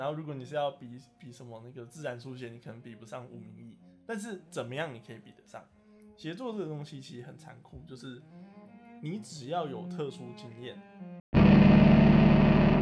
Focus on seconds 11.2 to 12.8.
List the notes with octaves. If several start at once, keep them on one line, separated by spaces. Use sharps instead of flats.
D1 D2 E3 G3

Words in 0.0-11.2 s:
然后如果你是要比比什么那个自然书写，你可能比不上吴明义。但是怎么样你可以比得上？写作这个东西其实很残酷，就是。你只要有特殊经验，